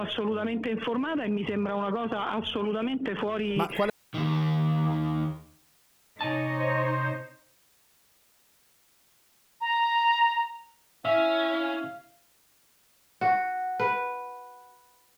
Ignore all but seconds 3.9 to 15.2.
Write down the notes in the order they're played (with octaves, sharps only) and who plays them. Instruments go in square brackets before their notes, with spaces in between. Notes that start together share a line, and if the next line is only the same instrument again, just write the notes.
[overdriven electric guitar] D#2 D#3
[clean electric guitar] C3 G#5 A5 [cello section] D#4 C#5 D#5
[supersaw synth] C5
[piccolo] A#5
[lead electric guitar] C#4 [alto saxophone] E4 [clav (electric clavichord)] E5 [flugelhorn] F5
[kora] F#4
B4